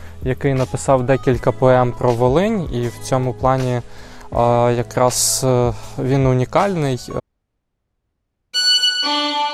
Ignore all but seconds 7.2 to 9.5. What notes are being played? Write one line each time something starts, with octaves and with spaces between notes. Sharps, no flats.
F#6
D4